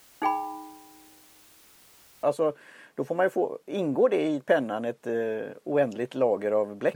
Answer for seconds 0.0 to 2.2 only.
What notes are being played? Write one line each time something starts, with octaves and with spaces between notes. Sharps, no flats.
D#4 G#4 G5 B5